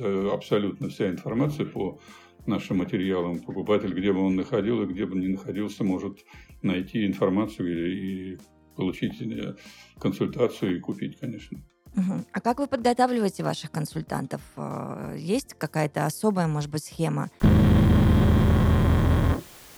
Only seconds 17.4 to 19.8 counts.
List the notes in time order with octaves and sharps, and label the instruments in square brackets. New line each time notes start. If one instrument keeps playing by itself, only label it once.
[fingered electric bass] E1 D#2 G#2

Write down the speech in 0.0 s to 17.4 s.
э, абсолютно вся информация по нашим материалам. Покупатель, где бы он находил и где бы не находился, может найти информацию и, получить э, консультацию и купить, конечно. А как вы подготавливаете ваших консультантов? Э, есть какая-то особая, может быть, схема?